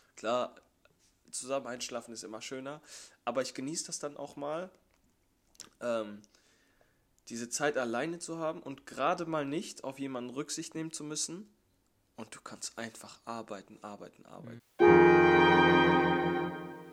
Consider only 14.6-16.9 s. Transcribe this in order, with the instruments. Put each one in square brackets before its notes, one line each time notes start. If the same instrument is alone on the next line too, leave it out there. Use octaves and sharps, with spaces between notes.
[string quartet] F2 D#3 G5 [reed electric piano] F4 G#4 G#5